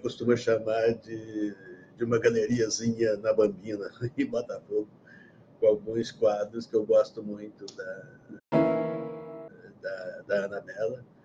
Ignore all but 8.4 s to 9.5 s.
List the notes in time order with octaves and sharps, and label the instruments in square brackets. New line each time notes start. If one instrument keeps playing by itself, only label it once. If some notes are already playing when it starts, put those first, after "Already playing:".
[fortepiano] E3 A#3 C#4 E4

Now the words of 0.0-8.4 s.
costuma chamar de, de uma galeriazinha na Bambina, em Botafogo, com alguns quadros que eu gosto muito da,